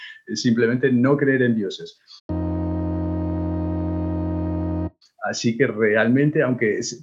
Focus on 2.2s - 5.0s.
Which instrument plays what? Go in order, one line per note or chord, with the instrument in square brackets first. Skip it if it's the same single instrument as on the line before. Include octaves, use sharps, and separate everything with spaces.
[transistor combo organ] F2 D#4